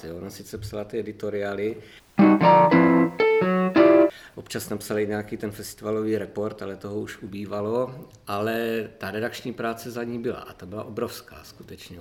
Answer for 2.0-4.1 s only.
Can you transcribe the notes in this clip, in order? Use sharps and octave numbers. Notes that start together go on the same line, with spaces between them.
G3 D#4 F#4
D3 F3 D5 A#5
F3 C4 E4 B4
A4
F#3
E4 F4 G4 D5